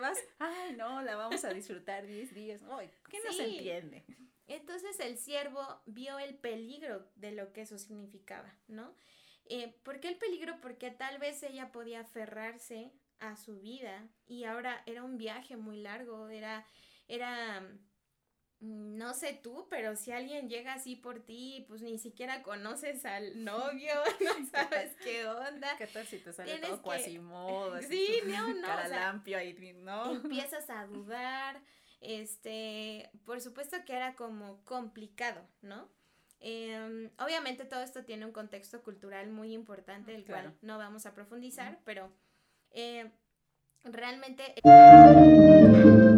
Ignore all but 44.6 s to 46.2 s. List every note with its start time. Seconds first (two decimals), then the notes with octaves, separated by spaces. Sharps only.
44.65 D3 F5
44.89 D#2
45.05 D5
45.14 D#2 D#5 F5
45.38 G3
45.61 A2 D5
45.65 C5
45.84 A2